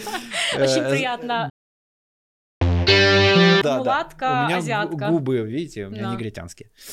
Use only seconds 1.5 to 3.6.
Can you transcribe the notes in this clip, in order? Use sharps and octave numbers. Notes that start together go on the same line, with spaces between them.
F2
G2 G3
F3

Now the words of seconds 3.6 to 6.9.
Мулатка, азиатка. У меня губы, видите, у меня негритянские.